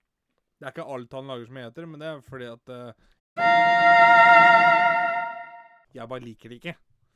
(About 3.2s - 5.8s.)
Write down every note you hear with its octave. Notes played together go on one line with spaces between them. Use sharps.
F5 A#5